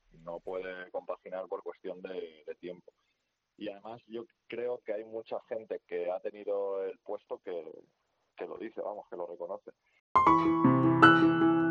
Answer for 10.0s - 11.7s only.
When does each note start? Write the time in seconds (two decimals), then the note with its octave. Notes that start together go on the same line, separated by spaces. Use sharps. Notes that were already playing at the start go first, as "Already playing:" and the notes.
10.16 C6
10.26 E3 B5 C#6
10.45 E3
10.64 C3
10.84 E3
11.02 E3 E6 F#6
11.22 E3
11.41 E3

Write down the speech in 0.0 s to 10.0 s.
No puede compaginar por cuestión de, tiempo. Y además yo creo que hay mucha gente que ha tenido el puesto que, que lo dice, vamos, que lo reconoce.